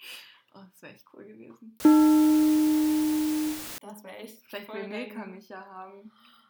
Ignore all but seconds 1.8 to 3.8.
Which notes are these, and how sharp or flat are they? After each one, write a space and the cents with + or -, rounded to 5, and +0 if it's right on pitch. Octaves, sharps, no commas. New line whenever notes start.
D#4 -20